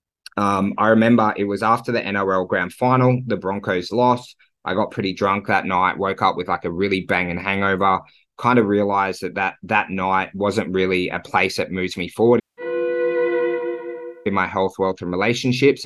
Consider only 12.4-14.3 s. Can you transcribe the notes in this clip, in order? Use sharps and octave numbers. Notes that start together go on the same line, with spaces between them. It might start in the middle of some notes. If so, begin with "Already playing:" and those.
F4 B4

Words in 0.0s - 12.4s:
um, I remember it was after the NRL grand final, the Broncos lost. I got pretty drunk that night, woke up with like a really banging hangover kind of realized that that that night wasn't really a place that moves me forward